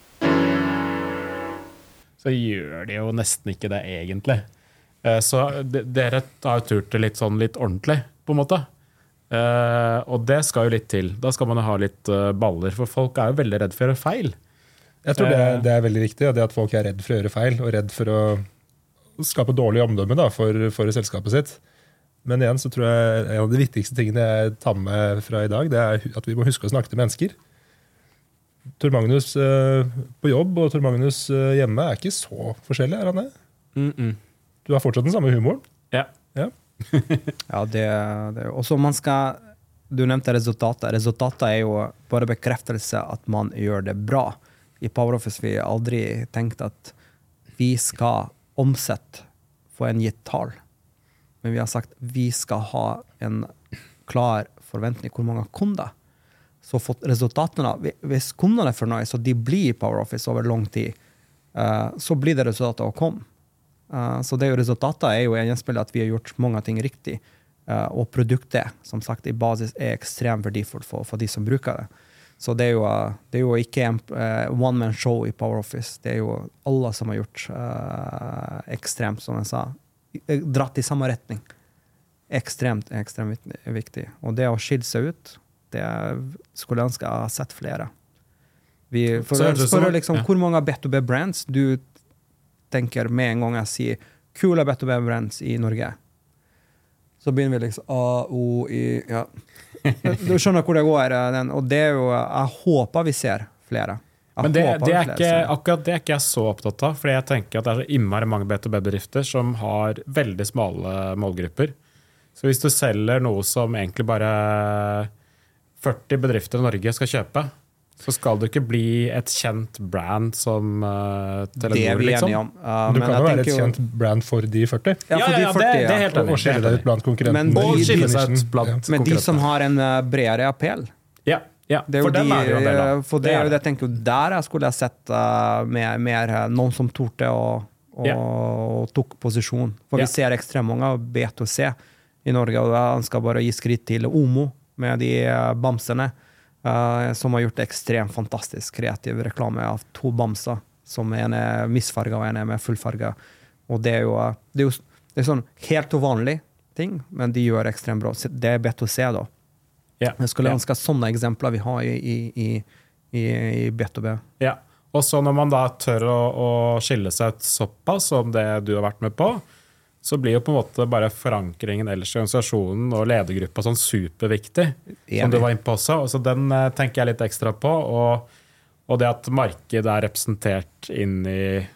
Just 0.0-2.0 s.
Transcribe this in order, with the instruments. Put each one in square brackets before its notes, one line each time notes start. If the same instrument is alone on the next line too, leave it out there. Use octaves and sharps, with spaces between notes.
[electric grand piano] F#2 D3 E3 C#4 E4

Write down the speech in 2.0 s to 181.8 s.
så gjør de jo nesten ikke det egentlig. Eh, så de, dere har jo turt det litt sånn litt ordentlig, på en måte. Eh, og det skal jo litt til. Da skal man jo ha litt uh, baller, for folk er jo veldig redd for å gjøre feil. Jeg tror det, Eh. det er veldig viktig, og det at folk er redd for å gjøre feil, og redd for å skape dårlig omdømme da, for, for selskapet sitt. Men igjen så tror jeg en av de viktigste tingene jeg tar med fra i dag, det er at vi må huske å snakke til mennesker. Tor Magnus på jobb og Tor Magnus hjemme er ikke så forskjellig, er han det? Du har fortsatt den samme humoren. Ja. Ja. Ja, det, det Og så man skal Du nevnte resultatet. Resultatet er jo bare bekreftelse at man gjør det bra. I PowerOffice vi har aldri tenkt at vi skal omsette for en gitt tall. Men vi har sagt vi skal ha en klar forventning hvor mange kunder. Så fått resultatene, Hvis kundene er fornøyd, så de blir i PowerOffice over lang tid, eh, så blir det resultatet å komme. Uh, så det er jo resultatet er jo gjenspeilet at vi har gjort mange ting riktig. Uh, og produktet som sagt, i basis er ekstremt verdifullt for, for de som bruker det. Så det er jo, uh, det er jo ikke en one man show i Power Office. Det er jo alle som har gjort ekstremt, som jeg sa, dratt i samme retning. Ekstremt, ekstremt viktig. Og det å skille seg ut, det skulle jeg ønske jeg har sett flere. Vi, for Så spør, det spørre sånn- liksom, ja. hvor mange B2B-brands du tenker med en gang jeg sier kule B2B-brands i Norge. Så begynner vi liksom A, O, I Ja. Du skjønner hvor det går. eh, Den, og det er jo Jeg håper vi ser flere. Jeg Men det, det er flere ikke, ser. akkurat det er ikke jeg så opptatt av. Fordi jeg tenker at det er så innmari mange B2B-bedrifter som har veldig smale målgrupper. Så hvis du selger noe som egentlig bare 40 bedrifter i Norge skal kjøpe, så skal du ikke bli et kjent brand som uh, Det er Telenor, vi liksom. enige om. Uh, Du men kan jo være et kjent jo- brand for de 40. Ja, Ja, for ja, de ja, 40, det- det er helt enig. og skille deg ut blant konkurrentene. Men de, de- blant Ja. Men de som har en eh, bredere appell Ja, ja det er for dem de, er det jo del eh. For det er jo det jeg tenker der jeg skulle jeg sett uh, mer, mer noen som torde og, og tok posisjon. For yeah. vi ser ekstremt mange av B2C i Norge, og jeg ønsker bare å gi skritt til Omo med de bamsene, eh, som har gjort ekstremt fantastisk kreativ reklame av to bamser, som en er misfarga og en er med fullfarga. Og det er jo, eh, det er jo det er sånn helt uvanlig ting, men de gjør ekstremt bra. Det er B2C, da. Yeah. Jeg skulle yeah. ønske sånne eksempler vi har i, i, i, i, i B2B. Ja. Og så når man da tør å, å skille seg ut såpass som det du har vært med på, så blir jo på en måte bare forankringen ellers i organisasjonen og ledergruppa sånn superviktig, som du var inne på også. Så den eh, tenker jeg litt ekstra på. Og, og det at markedet er representert inn i